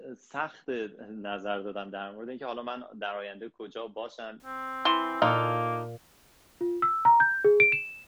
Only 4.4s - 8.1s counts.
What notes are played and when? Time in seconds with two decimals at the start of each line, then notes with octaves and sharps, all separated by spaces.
4.45 C4
4.85 E3 C6
5.22 A#2 A#3 D#4 F4 A4
6.61 F4
6.82 E6
7.05 A#5
7.20 G6
7.44 G#4
7.60 D7
7.72 E7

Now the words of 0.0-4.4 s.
سخته نظر دادن در مورد اینکه حالا من در آینده کجا باشم